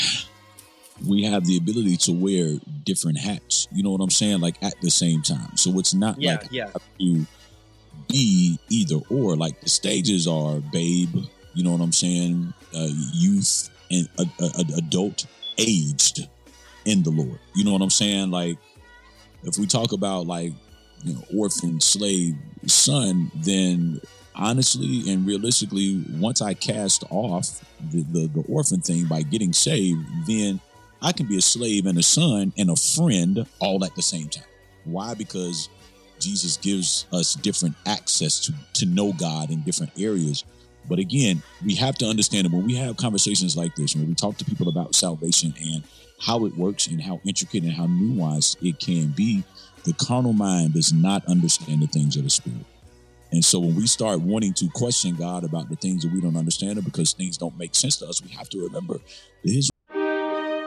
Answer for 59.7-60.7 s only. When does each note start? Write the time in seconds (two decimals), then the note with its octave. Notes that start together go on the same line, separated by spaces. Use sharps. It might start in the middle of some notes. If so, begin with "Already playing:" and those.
59.90 D#4 G4
60.33 D#5